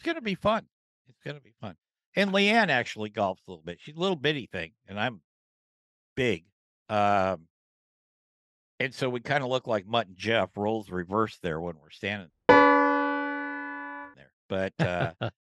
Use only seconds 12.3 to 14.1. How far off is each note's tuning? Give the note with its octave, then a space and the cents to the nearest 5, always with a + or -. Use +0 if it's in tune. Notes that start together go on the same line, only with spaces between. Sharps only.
D4 -45 B4 +0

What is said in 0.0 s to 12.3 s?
going to be fun. It's going to be fun. And leanne actually golfs a little bit. She's a little bitty thing and i'm big. Um, and so we kind of look like Mutt and Jeff roles reversed there when we're standing